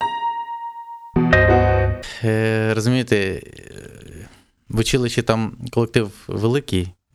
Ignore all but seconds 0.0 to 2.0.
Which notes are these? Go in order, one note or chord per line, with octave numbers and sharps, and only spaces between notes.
A#5
B2 E3 B3
C#2 G2 C5 D#5
B2 B3 F#4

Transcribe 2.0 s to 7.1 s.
е, розумієте, в училищі там колектив великий,